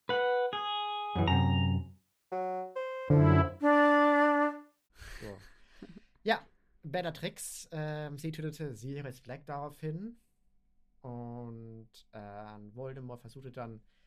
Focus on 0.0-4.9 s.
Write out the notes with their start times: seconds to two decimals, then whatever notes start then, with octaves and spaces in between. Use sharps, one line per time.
0.09 B4 F#5
0.53 G#4
1.15 F#2 E3
1.28 F#2 C3 A#5
2.32 F#3
2.76 C5
3.10 F#2 D3 F3 E4
3.61 D4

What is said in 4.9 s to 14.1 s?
So. ja, Bellatrix, äh, sie tötete Sirius Black daraufhin und äh, Voldemort versuchte dann